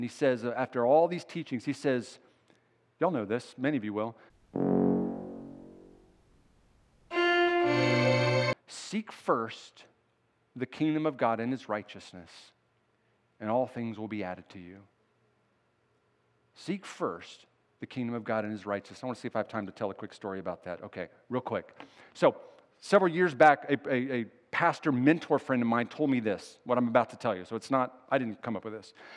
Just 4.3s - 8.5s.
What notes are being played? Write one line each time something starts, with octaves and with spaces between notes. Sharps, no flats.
F#1
F4
B2 D4 C5 C#7